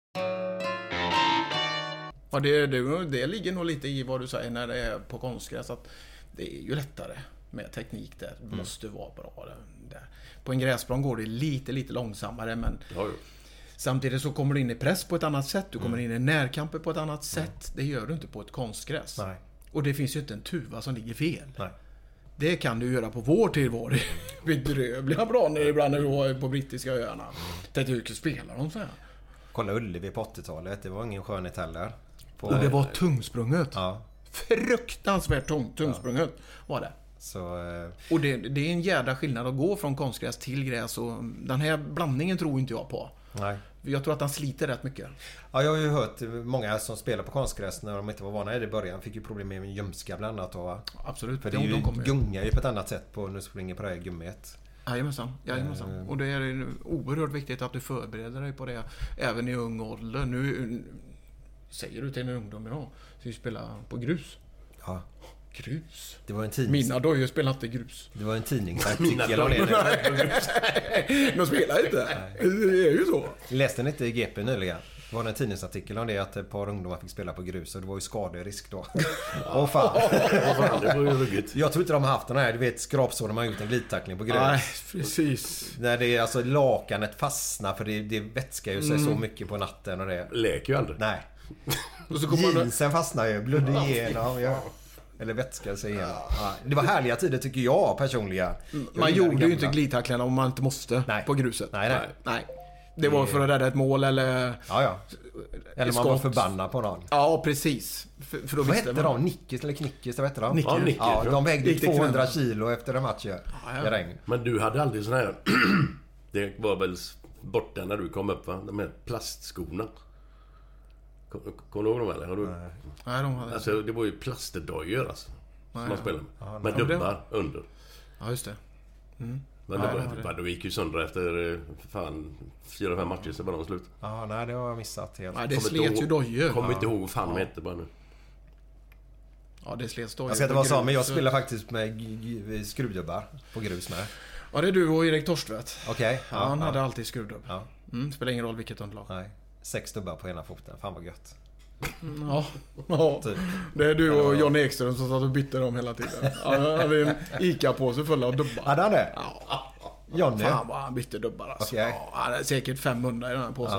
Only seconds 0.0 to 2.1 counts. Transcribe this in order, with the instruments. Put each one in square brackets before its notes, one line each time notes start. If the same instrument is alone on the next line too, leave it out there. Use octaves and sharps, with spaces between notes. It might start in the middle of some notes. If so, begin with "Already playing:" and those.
[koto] A2 F#3
F4 E5
[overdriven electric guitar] F2
[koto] D3 C5 A5 [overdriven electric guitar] E4 A#5
[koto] D#3 F#4 [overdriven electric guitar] D5